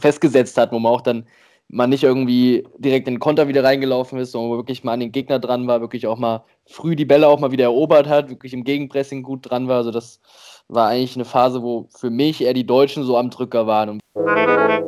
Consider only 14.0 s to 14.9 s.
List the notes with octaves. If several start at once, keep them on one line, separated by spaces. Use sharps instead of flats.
G#2 E3
G#3
A3
G#3 B3
A3 C#4
A3